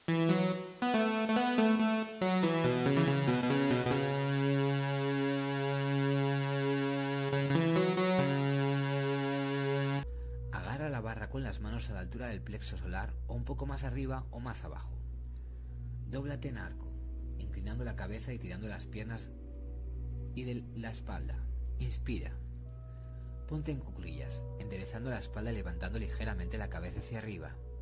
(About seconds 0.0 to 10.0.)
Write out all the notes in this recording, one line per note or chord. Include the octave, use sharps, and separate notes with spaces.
E3
F#3
B3
A3
A3
B3
A3
A3
F#3
E3
B2
C#3
E3
C#3
B2
B2
C#3
B2
B2
C#3
C#3
C#3
E3
F#3
F#3
C#3